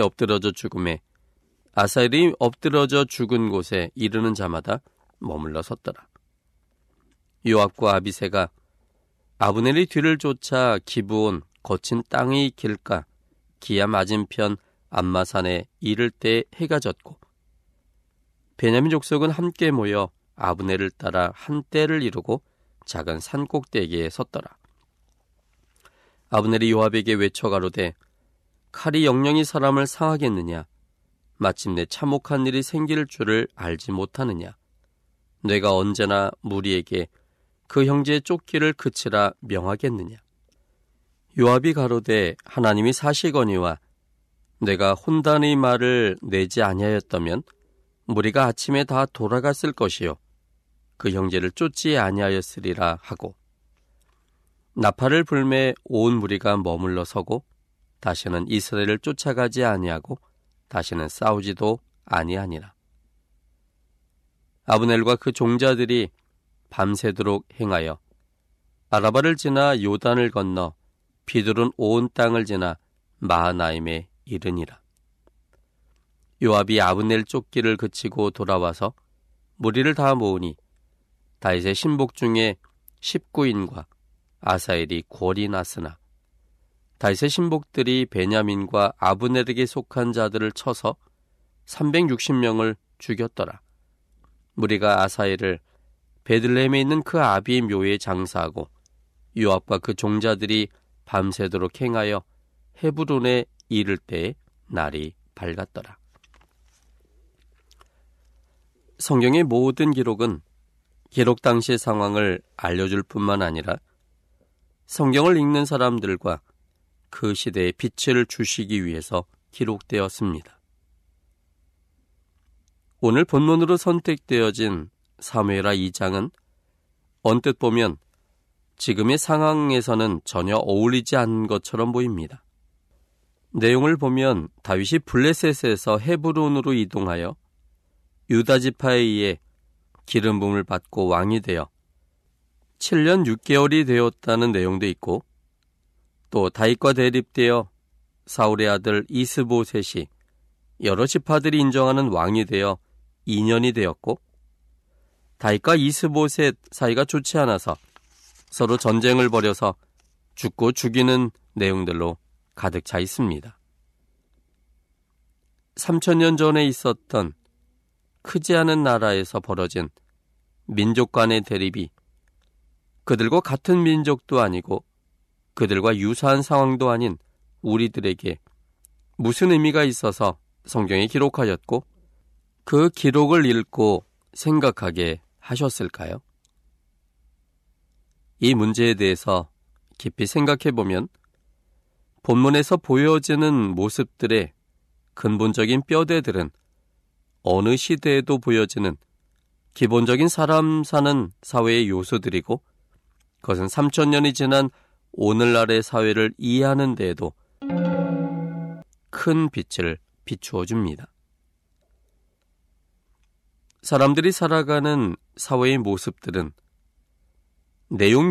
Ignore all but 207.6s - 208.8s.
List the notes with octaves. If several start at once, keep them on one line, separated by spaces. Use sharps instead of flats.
C#4
F3
D4
C#4
E3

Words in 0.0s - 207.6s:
엎드러져 죽음에 아사엘이 엎드러져 죽은 곳에 이르는 자마다 머물러 섰더라 요압과 아비세가 아브넬의 뒤를 쫓아 기부온 거친 땅의 길가 기야 맞은편 안마산에 이를 때 해가 졌고 베냐민 족속은 함께 모여 아브넬을 따라 한때를 이루고 작은 산 꼭대기에 섰더라. 아브넬이 요압에게 외쳐 가로되 칼이 영영이 사람을 상하겠느냐 마침내 참혹한 일이 생길 줄을 알지 못하느냐? 내가 언제나 무리에게 그 형제의 쫓기를 그치라 명하겠느냐? 요압이 가로되 하나님이 사시거니와 내가 혼단의 말을 내지 아니하였다면 무리가 아침에 다 돌아갔을 것이요. 그 형제를 쫓지 아니하였으리라 하고 나팔을 불매 온 무리가 머물러 서고 다시는 이스라엘을 쫓아가지 아니하고 다시는 싸우지도 아니하니라 아브넬과 그 종자들이 밤새도록 행하여 아라바를 지나 요단을 건너 비둘은 온 땅을 지나 마하나임에 이르니라. 요압이 아브넬 쫓기를 그치고 돌아와서 무리를 다 모으니 다윗의 신복 중에 19인과 아사엘이 골이 났으나 다윗의 신복들이 베냐민과 아브넬에게 속한 자들을 쳐서 360명을 죽였더라. 무리가 아사엘을 베들레헴에 있는 그 아비의 묘에 장사하고 요압과 그 종자들이 밤새도록 행하여 헤브론에 이를 때 날이 밝았더라. 성경의 모든 기록은 기록 당시의 상황을 알려줄 뿐만 아니라 성경을 읽는 사람들과 그 시대에 빛을 주시기 위해서 기록되었습니다. 오늘 본문으로 선택되어진 사무엘하 2장은 언뜻 보면 지금의 상황에서는 전혀 어울리지 않는 것처럼 보입니다. 내용을 보면 다윗이 블레셋에서 헤브론으로 이동하여 유다 지파에 의해 기름 부음을 받고 왕이 되어 7년 6개월이 되었다는 내용도 있고 또 다윗과 대립되어 사울의 아들 이스보셋이 여러 지파들이 인정하는 왕이 되어 2년이 되었고 다윗과 이스보셋 사이가 좋지 않아서 서로 전쟁을 벌여서 죽고 죽이는 내용들로 가득 차 있습니다. 3천년 전에 있었던 크지 않은 나라에서 벌어진 민족 간의 대립이 그들과 같은 민족도 아니고 그들과 유사한 상황도 아닌 우리들에게 무슨 의미가 있어서 성경에 기록하였고 그 기록을 읽고 생각하게 하셨을까요? 이 문제에 대해서 깊이 생각해 보면 본문에서 보여지는 모습들의 근본적인 뼈대들은 어느 시대에도 보여지는 기본적인 사람 사는 사회의 요소들이고 그것은 3천년이 지난 오늘날의 사회를 이해하는 데에도